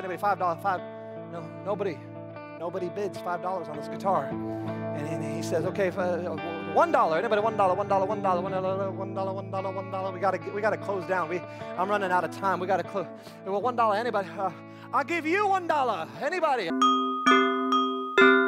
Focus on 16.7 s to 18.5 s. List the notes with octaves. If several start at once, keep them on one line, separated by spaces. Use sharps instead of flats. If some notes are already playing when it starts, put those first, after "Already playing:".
Already playing: C4 G4
D#6
C4 G4 D#6
D#6
C4 G4 F6